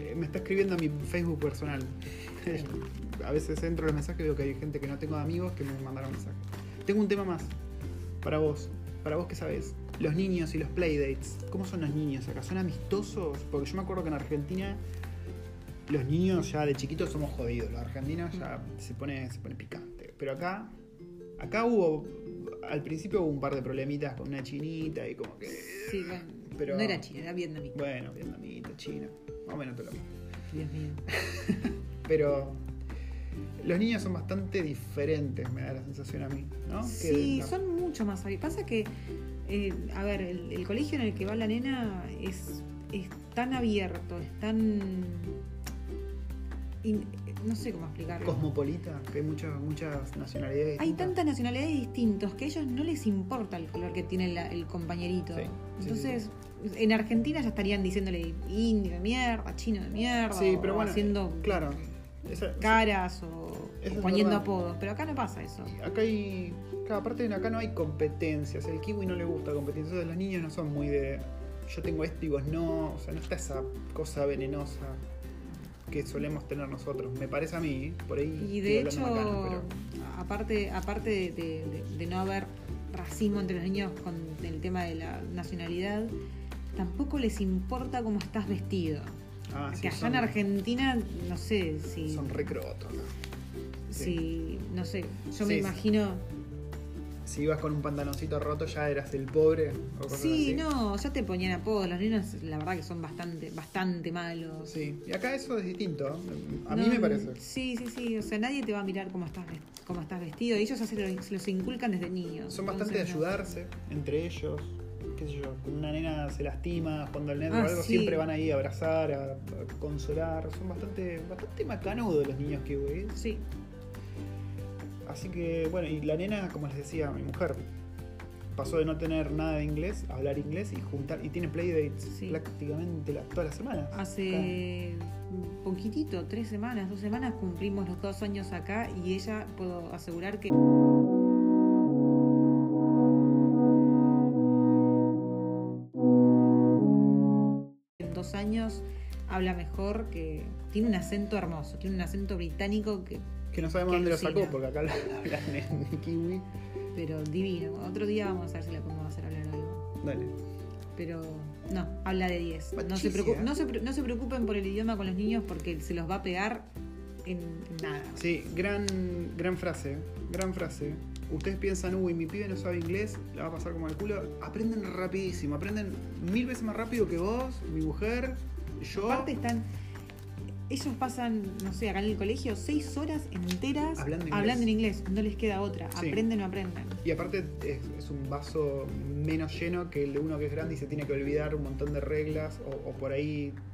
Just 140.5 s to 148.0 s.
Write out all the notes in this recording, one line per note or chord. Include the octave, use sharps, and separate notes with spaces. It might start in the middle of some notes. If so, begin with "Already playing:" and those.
Already playing: C#3 B3 D#4
F#3 B3 D#4
C#3 B3 D#4
C#3 B3 D#4
C#3 B3 D#4
B2 B3 D#4
B2 F#3 B3 D#4
B2 B3 D#4
C#3 G#3 C#4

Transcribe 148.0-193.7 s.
en dos años habla mejor, que tiene un acento hermoso, tiene un acento británico que Que no sabemos que dónde lo sacó, alucina. porque acá la- hablan en kiwi. pero divino. Otro día vamos a ver si la podemos hacer hablar algo. Dale. Pero no, habla de 10. No se, no, se, no se preocupen por el idioma con los niños porque se los va a pegar en nada. Sí, gran, gran frase, gran frase. Ustedes piensan, uy, mi pibe no sabe inglés, la va a pasar como el culo. Aprenden rapidísimo, aprenden mil veces más rápido que vos, mi mujer, yo. Aparte están. Ellos pasan, no sé, acá en el colegio, seis horas enteras Hablando inglés. en inglés. No les queda otra. Sí. Aprenden o aprenden. Y aparte es, es un vaso menos lleno que el de uno que es grande y se tiene que olvidar un montón de reglas o, o por ahí